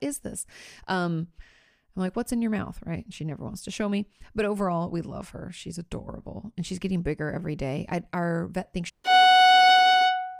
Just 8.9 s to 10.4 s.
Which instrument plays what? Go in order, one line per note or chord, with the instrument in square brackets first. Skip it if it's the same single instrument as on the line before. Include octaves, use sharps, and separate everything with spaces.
[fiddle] F#5